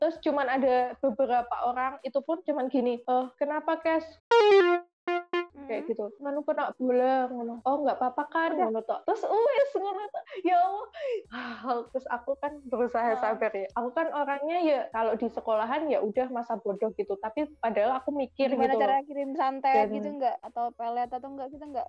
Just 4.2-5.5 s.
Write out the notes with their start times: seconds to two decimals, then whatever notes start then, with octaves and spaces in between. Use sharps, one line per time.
4.31 A#4
4.41 G#4
4.51 G4
4.60 F4
5.08 F4
5.33 F4